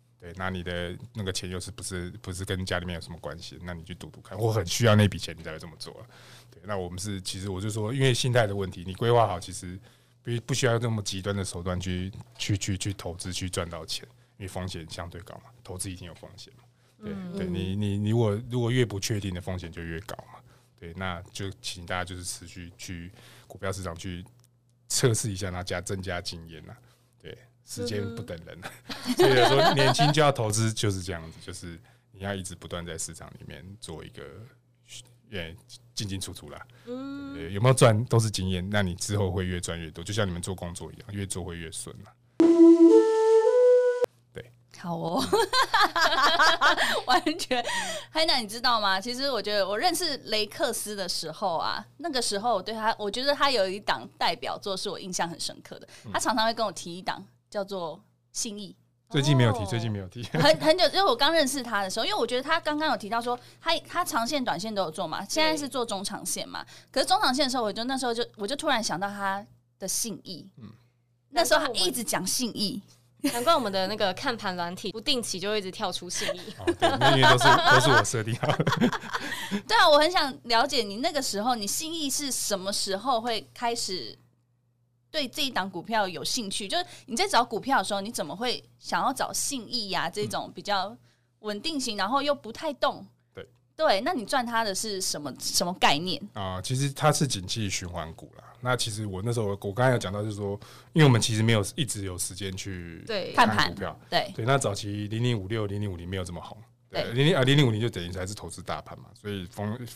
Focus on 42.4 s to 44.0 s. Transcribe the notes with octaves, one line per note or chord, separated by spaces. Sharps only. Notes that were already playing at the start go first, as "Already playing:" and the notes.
Already playing: E4
A4
B4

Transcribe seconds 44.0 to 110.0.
对，好哦，完全。海南，你知道吗？其实我觉得我认识雷克斯的时候啊，那个时候我对他，我觉得他有一档代表作是我印象很深刻的，他常常会跟我提一档叫做信义。最近没有提，最近没有提。很很久，因为我刚认识他的时候，因为我觉得他刚刚有提到说，他他长线、短线都有做嘛，现在是做中长线嘛。可是中长线的时候，我就那时候就我就突然想到他的信义，嗯，那时候他一直讲信义，难怪我们的那个看盘软体不定期就会一直跳出信义。哦，对，那因为都是都是我设定好的。对啊，我很想了解你那个时候，你信义是什么时候会开始？对这一档股票有兴趣，就是你在找股票的时候，你怎么会想要找信义呀？这种比较稳定型，然后又不太动。对对，那你赚它的是什么什么概念啊？其实它是景气循环股啦。那其实我那时候我刚才有讲到，就是说，因为我们其实没有一直有时间去看盘股票。对对，那早期零零五六、零零五零没有这么红。对，零零啊零零五零就等于还是投资大盘嘛，所以风